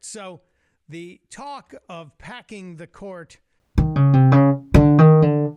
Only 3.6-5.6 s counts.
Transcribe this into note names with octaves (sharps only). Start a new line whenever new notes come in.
D#3
C#3
C3
C#3
D3
D#3
D3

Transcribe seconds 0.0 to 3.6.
So the talk of packing the court